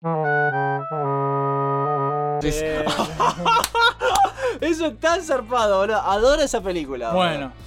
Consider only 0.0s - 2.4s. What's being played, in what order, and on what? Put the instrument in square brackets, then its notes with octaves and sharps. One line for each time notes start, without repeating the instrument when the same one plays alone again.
[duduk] E3
D#3
[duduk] D3 [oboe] F#5
[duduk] C#3 [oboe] G5
[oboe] E5
[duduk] D#3
D3
[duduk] C#3 [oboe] D#5
[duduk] D3
C#3
D3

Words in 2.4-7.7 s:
lindo. Eh, Eso es tan zarpado, boludo. Adoro esa película. bueno,